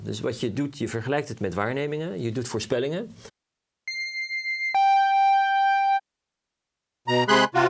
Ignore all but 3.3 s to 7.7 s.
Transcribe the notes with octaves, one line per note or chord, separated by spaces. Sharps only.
C7
G5
B2 A#5
C3 G#3 G#4 B5 C6 F#6
C3 F4 F#4